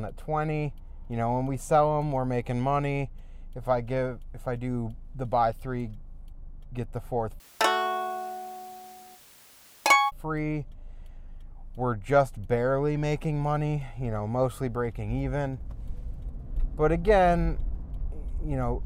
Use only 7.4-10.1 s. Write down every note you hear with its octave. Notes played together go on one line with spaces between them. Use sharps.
A3 F#4
G#5 C#6